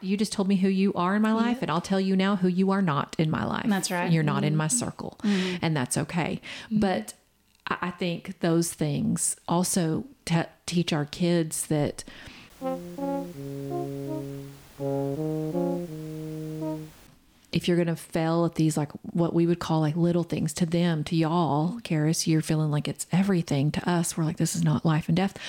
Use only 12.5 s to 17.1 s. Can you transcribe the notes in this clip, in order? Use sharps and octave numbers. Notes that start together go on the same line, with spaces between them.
F3 C4
F3 C#4
C#3
F4
D#4
C#3 C#4
D#3
F3 C#4
D#3
D#4